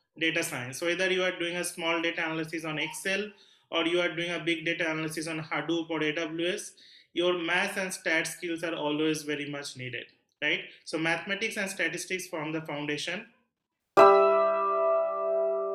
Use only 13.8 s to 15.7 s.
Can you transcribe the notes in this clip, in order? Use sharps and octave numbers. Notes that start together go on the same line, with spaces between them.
G3 E5 E6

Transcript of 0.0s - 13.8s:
data science. So whether you are doing a small data analysis on Excel or you are doing a big data analysis on Hadoop or AWS, your math and stat skills are always very much needed, right? So mathematics and statistics form the foundation.